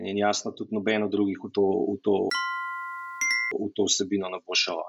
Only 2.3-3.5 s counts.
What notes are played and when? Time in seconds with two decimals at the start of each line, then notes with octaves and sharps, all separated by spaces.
2.31 C6 F6 B6
3.21 C7
3.31 B6